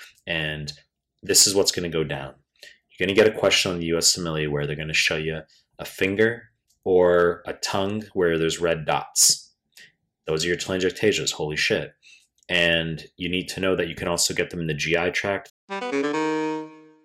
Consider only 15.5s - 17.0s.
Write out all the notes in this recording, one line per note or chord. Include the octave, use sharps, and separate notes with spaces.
G3
B3
C#3
D3
D#3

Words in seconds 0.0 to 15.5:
And this is what's going to go down. You're going to get a question on the USMLE where they're going to show you a finger or a tongue where there's red dots. Those are your telangiectasias. Holy shit. And you need to know that you can also get them in the GI tract.